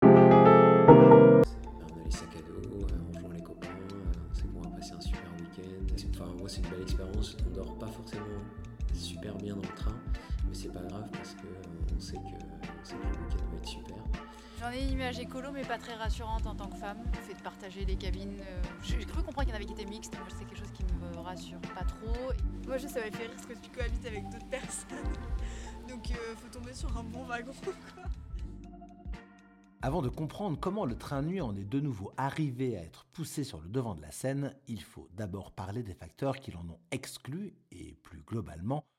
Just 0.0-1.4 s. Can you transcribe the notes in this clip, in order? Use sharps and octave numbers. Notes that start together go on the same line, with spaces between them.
C3 F3 G#3 G4
G4
G#4
A4
C3 D#3 G3 A#3 A#4
B4
A#4